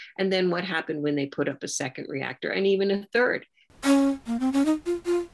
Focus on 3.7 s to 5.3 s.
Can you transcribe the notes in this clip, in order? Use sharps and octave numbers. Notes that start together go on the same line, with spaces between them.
C#4
A#3
C4
C#4
D#4
F4
F4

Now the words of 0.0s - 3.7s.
And then what happened when they put up a second reactor and even a third.